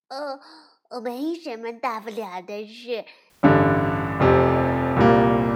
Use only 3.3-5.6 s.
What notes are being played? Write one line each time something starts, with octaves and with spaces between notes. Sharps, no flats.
A1 G2 D3
F1 F2 C3
C2 A#2 G3 A#3